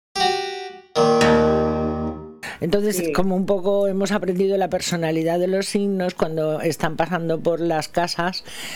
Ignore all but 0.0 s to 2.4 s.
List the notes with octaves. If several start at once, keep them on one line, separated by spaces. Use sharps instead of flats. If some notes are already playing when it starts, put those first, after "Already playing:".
F#4 G4
A#2 D#3
D#2